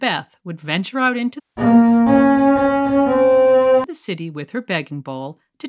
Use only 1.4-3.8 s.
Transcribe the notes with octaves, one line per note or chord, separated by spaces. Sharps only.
A#3
C#4
C#4
C4